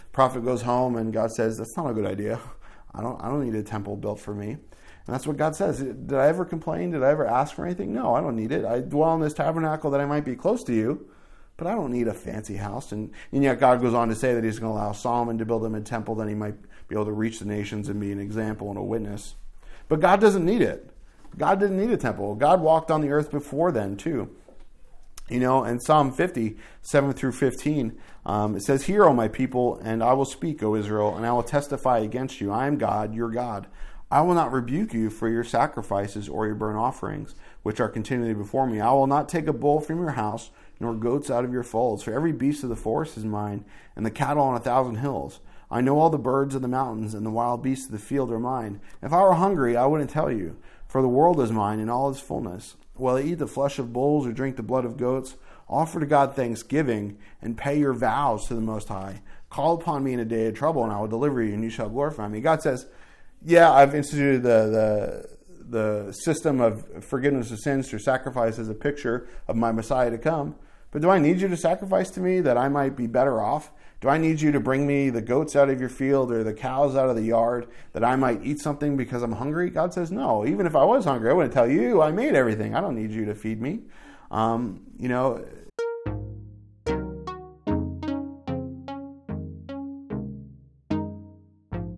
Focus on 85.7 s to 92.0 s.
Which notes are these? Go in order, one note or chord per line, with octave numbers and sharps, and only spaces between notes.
A#4
A#1 G#2 F3
C#2 C3 D#3 F#3 A#4
F#4
F2 C#3 G#3 D#4
D#4
C#4
F2 C#3 F3 C4
C#4
F2 D#3 G#3
C#4
C#2 C3 D#3 G#3
F#2 D#3 G#3 D#4
A#1 G#2 F3